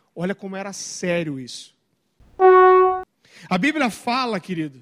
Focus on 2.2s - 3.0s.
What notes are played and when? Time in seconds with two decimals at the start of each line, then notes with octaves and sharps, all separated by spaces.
2.41 F#4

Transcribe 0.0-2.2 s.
Olha como era sério isso.